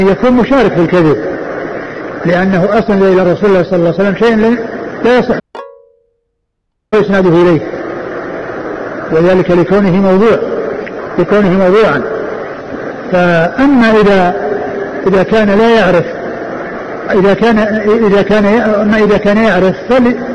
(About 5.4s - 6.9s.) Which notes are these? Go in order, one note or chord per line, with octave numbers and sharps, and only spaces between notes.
A#4 B4 C#5